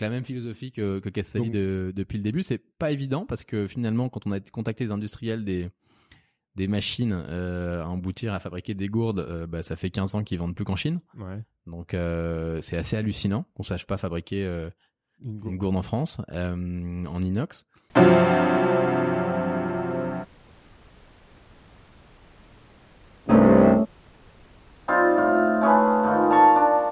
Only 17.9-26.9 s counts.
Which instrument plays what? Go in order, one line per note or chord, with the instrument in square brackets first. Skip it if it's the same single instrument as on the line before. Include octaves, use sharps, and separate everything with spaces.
[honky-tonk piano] G2 C3 F3 F#3
[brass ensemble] C2 G2 C3 [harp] A3 C#4 D#4
[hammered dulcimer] G3 C4 D#4 F4
A2 F4
A3 C#4 G#4 B4
G#2 D#3 D#4 F4
D5 A5 A#5 C#6
D4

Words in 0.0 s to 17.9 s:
la même philosophie que, que Castelli de- depuis le début. C'est pas évident parce que finalement, quand on a contacté les industriels des des machines euh, à emboutir, à fabriquer des gourdes, euh, bah, ça fait 15 ans qu'ils vendent plus qu'en Chine. Ouais. Donc, euh, c'est assez hallucinant qu'on sache pas fabriquer euh, Une une gourde en France euh, en inox.